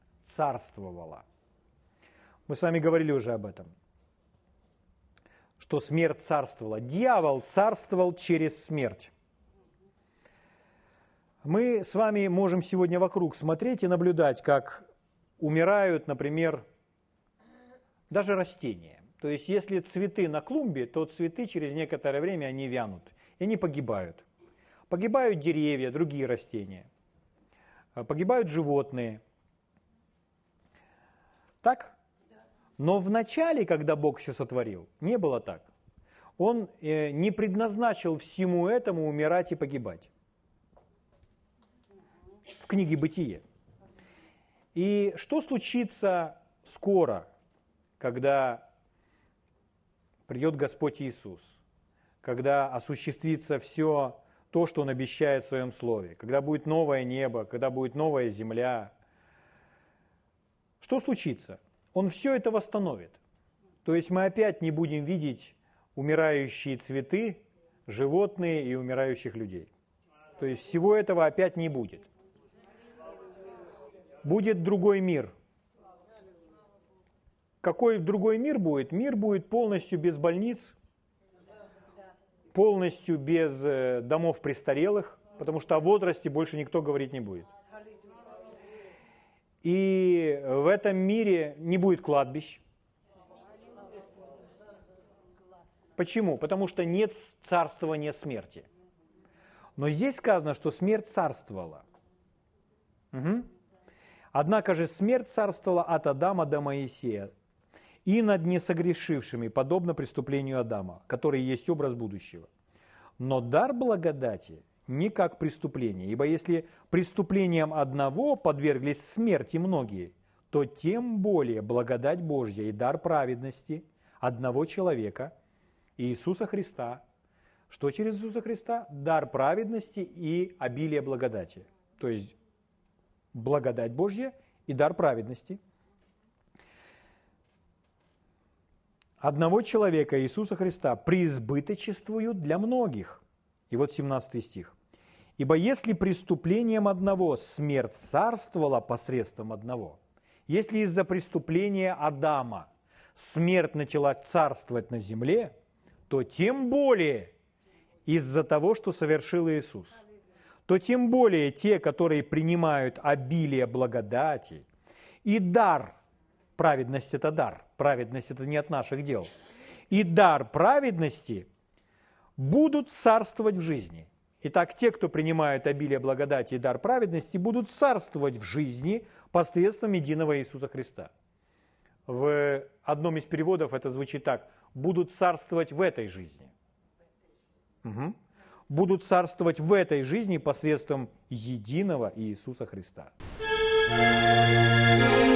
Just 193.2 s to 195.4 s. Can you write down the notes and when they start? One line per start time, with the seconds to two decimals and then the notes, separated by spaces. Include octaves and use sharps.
193.38 A4 G#6
193.86 A#2 F5 G#6 A6 C7
194.93 C4 G#4 A#4